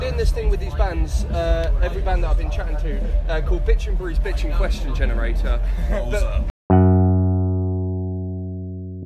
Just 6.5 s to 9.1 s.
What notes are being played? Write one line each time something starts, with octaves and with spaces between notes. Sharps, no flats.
F#2 F#5